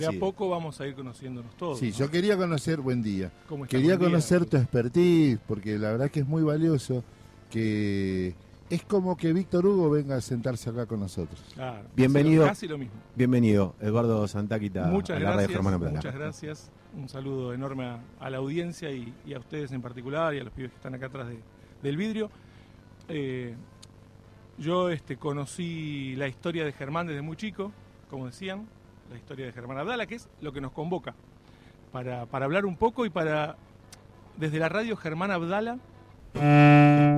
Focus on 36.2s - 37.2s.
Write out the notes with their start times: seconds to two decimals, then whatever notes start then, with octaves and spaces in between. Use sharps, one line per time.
36.39 D3